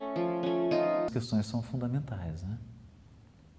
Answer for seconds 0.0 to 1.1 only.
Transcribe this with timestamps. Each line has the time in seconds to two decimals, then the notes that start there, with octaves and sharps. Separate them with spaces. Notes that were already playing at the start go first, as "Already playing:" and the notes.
Already playing: A3 C#4
0.16 F3
0.43 A3 C#4
0.71 F3 D#4 F4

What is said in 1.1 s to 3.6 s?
questões que são fundamentais. Né?